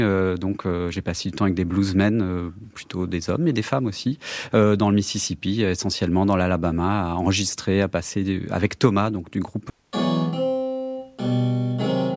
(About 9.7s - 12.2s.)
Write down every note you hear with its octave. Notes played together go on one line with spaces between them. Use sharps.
E3 F#3 G#3 B3 C#5 D5
C4
B2 G3
C3 D#3 F#3 G#3 C4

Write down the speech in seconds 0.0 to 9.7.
Euh, donc euh, j'ai passé du temps avec des bluesmen, plutôt des hommes et des femmes aussi, dans le Mississippi, essentiellement dans l'Alabama, à enregistrer, à passer avec Thomas, donc du groupe